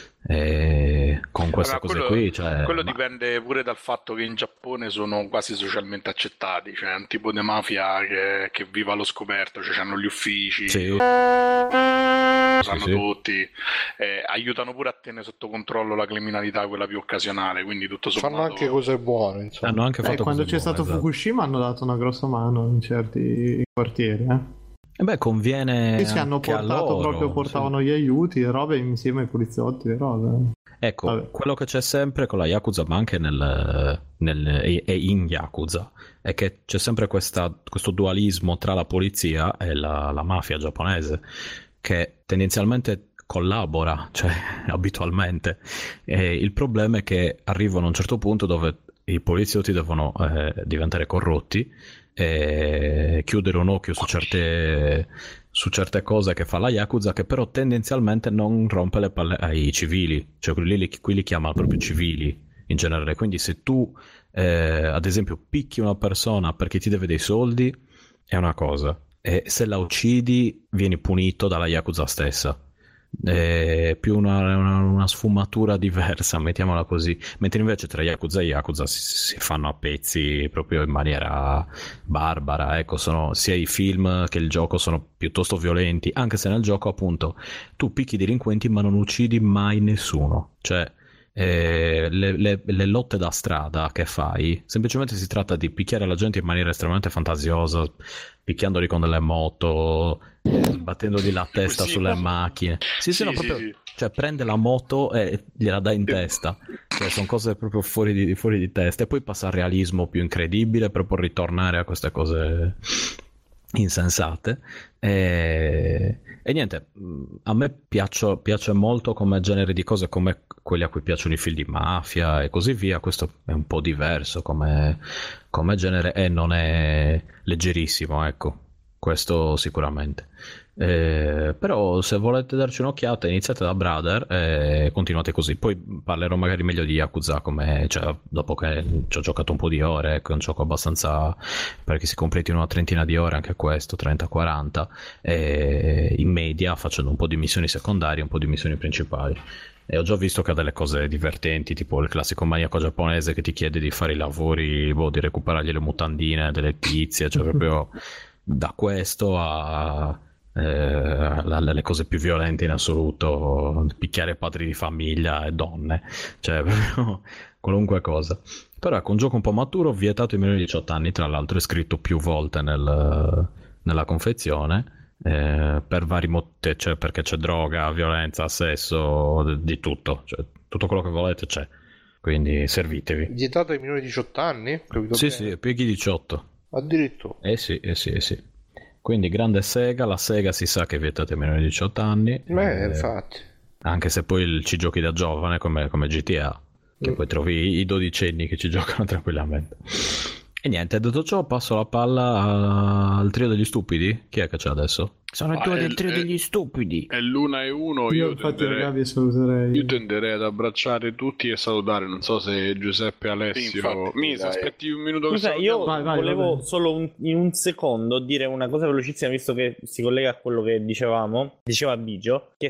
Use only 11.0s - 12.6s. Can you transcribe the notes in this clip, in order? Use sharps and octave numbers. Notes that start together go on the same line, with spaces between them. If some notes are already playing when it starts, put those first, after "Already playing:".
Already playing: B3
C4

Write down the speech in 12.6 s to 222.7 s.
sì, sanno sì. tutti, eh, aiutano pure a tenere sotto controllo la criminalità, quella più occasionale, quindi tutto sommato... Fanno anche cose buone, insomma. hanno anche Eh, fatto quando cose c'è buone, stato esatto. Fukushima hanno dato una grossa mano in certi quartieri. Eh? E beh, conviene. Sì, ci hanno portato loro, proprio, sì. portavano gli aiuti e robe insieme ai poliziotti e robe. Ecco, Vabbè. quello che c'è sempre con la Yakuza, ma anche nel, nel- e e in Yakuza, è che c'è sempre questa- questo dualismo tra la polizia e la, la mafia giapponese, che tendenzialmente collabora, cioè abitualmente. E il problema è che arrivano a un certo punto dove i poliziotti devono eh, diventare corrotti e chiudere un occhio su certe, su certe cose che fa la Yakuza che però tendenzialmente non rompe le palle ai civili, cioè quelli li, qui li chiama proprio civili in genere. Quindi se tu eh, ad esempio picchi una persona perché ti deve dei soldi è una cosa e se la uccidi vieni punito dalla Yakuza stessa. È più una, una- una sfumatura diversa, mettiamola così. Mentre invece tra Yakuza e Yakuza si, si fanno a pezzi proprio in maniera barbara. Ecco, sono sia i film che il gioco sono piuttosto violenti, anche se nel gioco, appunto, tu picchi i delinquenti ma non uccidi mai nessuno. Cioè, eh, le, le- le lotte da strada che fai, semplicemente si tratta di picchiare la gente in maniera estremamente fantasiosa, picchiandoli con delle moto, sbattendogli la testa Così, sulle ma- macchine. Sì, sì, Sì, no, sì, proprio, sì. cioè prende la moto e gliela dà in testa. Cioè, sono cose proprio fuori di, fuori di testa. E poi passa al realismo più incredibile per poi ritornare a queste cose insensate. E, e niente, mh, a me piaccio- piace molto come genere di cose, come quelli a cui piacciono i film di mafia e così via. Questo è un po' diverso come, come genere e non è leggerissimo, ecco. Questo sicuramente. Eh, però se volete darci un'occhiata iniziate da Brother e continuate così. Poi parlerò magari meglio di Yakuza come, cioè, dopo che ci ho giocato un po' di ore, ecco, è un gioco abbastanza perché si completi una trentina di ore anche questo, 30-40, e in media facendo un po' di missioni secondarie, un po' di missioni principali. E ho già visto che ha delle cose divertenti, tipo il classico maniaco giapponese che ti chiede di fare i lavori, boh, di recuperargli le mutandine delle tizie, cioè proprio da questo a eh, alle cose più violente in assoluto, picchiare padri di famiglia e donne, cioè proprio qualunque cosa. Però ecco, un gioco un po' maturo, vietato ai minori di 18 anni, tra l'altro è scritto più volte nel- nella confezione. eh, per vari motivi, cioè perché c'è droga, violenza, sesso, di tutto, cioè tutto quello che volete c'è. Quindi servitevi. Vietato ai minori di 18 anni? Capito Sì, bene? sì, pieghi 18. Addirittura. Eh sì, eh sì, eh sì. Quindi grande Sega, la Sega si sa che è vietata ai minori di 18 anni. Beh, eh, infatti. anche se poi ci giochi da giovane come, come GTA, che poi trovi i dodicenni che ci giocano tranquillamente. E niente, detto ciò, passo la palla al trio degli stupidi. Chi è che c'è adesso? Sono Ah, è- è- stupidi. È l'una e uno. Io, Io, infatti tenderei, Gabi saluterei. io tenderei ad abbracciare tutti e salutare. Non so se Giuseppe Alessio. Infatti, Misa, dai. aspetti un minuto Scusa, io Vai, vai, volevo vai. solo un- in un secondo dire una cosa velocissima, visto che si collega a quello che dicevamo, diceva Bigio, che